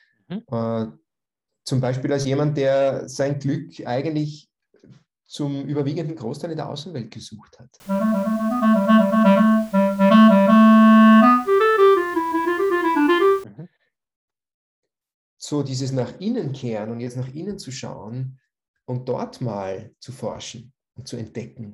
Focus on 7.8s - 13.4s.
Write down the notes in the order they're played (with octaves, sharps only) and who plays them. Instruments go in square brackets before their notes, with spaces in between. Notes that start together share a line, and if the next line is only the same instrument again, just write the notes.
[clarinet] G3
A3
G3
A3
A3
B3
A3
G3
A3
G3
A3
G3
A3
G3
G3
A3
G3
A3
B3
G4
A4
G4
F4
E4
E4
F4
G4
F4
E4
D4
F4
G4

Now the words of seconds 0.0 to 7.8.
Mhm. Äh, zum Beispiel als jemand, der sein Glück eigentlich zum überwiegenden Großteil in der Außenwelt gesucht hat.